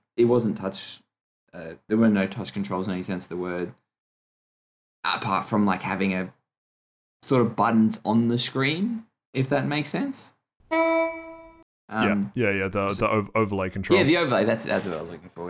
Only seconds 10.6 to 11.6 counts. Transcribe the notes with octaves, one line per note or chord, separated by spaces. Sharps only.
E4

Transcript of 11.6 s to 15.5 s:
Um, yeah, yeah, yeah. The the ov- overlay control. yeah, the overlay. That's that's what I was looking for.